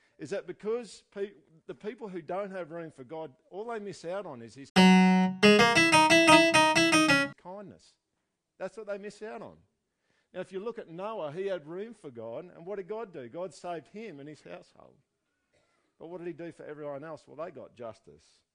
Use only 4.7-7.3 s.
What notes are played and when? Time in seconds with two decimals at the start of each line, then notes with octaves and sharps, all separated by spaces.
4.76 F#3
5.43 G#3
5.59 A#3
5.76 E4
5.92 D#4
6.10 E4
6.28 D#4
6.32 E4
6.54 D#4
6.76 E4
6.92 D#4
7.09 C#4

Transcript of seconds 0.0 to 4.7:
is that because pe- the people who don't have room for God, all they miss out on is His